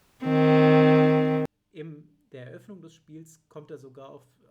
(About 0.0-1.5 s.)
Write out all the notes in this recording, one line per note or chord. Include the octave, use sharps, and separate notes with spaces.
D#3 C4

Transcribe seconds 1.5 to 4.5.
In der Eröffnung des Spiels kommt er sogar auf